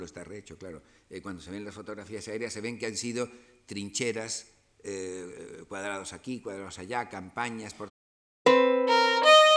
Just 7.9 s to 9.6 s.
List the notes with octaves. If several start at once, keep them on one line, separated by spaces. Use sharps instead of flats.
C4 B4
A#4
D#5